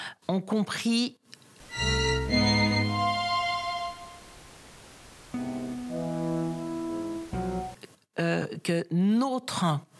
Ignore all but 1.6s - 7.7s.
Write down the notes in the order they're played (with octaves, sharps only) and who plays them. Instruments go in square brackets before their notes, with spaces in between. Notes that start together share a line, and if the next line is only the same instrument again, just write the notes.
[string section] C2 A3 A#5 F6 B6
G#2 B3 D#4 C7
F5 C6
[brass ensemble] C2 G#2 C3 [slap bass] B3
[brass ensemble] E3 [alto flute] D#5
[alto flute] E4
[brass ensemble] G#2
[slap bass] B1 F3 [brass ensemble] F#3 [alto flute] F#5